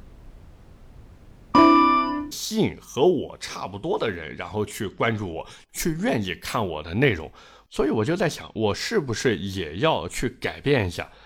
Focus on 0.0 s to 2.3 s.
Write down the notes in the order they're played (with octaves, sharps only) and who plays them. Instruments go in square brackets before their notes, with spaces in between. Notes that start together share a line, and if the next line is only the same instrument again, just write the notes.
[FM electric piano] C4 E4 [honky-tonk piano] D4 [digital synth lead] B5 [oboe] D6